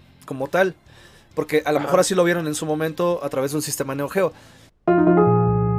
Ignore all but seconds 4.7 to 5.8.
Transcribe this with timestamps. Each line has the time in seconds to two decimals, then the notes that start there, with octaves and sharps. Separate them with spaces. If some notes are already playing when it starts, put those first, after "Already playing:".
4.88 F3 F4
4.98 D#4
5.07 F3 F4
5.17 G#4
5.26 A#2
5.47 C2